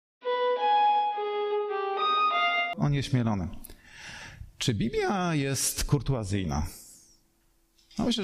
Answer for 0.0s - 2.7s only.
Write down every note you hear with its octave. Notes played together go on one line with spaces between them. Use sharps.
B4
G#5
G#4
G4
D#6
F5